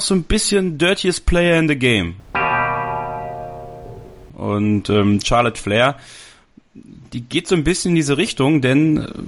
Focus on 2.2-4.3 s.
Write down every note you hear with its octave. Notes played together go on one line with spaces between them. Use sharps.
D#2 B2 G3 G4 D#5 G#5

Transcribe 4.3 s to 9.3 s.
Und ähm, Charlotte Flair, die geht so ein bisschen in diese Richtung, denn äh,